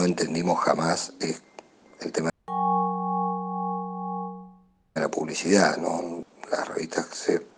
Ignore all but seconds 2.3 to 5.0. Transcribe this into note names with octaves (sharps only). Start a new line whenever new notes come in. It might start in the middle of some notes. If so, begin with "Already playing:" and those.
F#3 A#4 G5 G#5 C#6